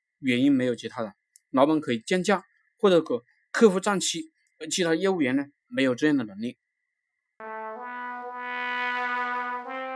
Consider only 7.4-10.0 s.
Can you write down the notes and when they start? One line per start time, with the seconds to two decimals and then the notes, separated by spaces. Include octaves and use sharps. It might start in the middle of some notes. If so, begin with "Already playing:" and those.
Already playing: A3
7.76 B3
8.23 B3
9.65 C4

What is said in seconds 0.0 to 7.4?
原因没有其他的。老板可以降价或者给客户账期，而其他业务员呢没有这样的能力。